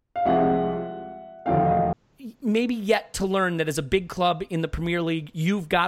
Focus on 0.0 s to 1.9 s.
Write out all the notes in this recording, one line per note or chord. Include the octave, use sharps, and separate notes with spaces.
F5
C2 C3 F3 G#3 C4 E5 F#5
E1 D#2 D3 F3 A3 F5 G5
D#5 F5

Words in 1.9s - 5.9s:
maybe yet to learn that as a big club in the Premier League, you've got